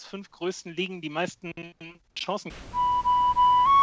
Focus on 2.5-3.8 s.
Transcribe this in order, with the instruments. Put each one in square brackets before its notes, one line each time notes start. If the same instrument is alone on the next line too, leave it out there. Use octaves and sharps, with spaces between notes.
[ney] B5
B5
B5
C#6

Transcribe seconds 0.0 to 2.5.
fünf größten Ligen die meisten Chancen